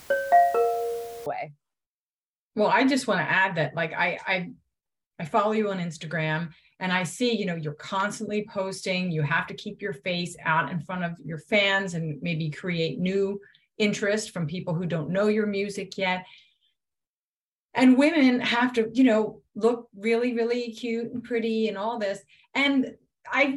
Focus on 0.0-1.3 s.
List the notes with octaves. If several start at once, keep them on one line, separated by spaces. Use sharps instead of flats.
C#5
F5
A#4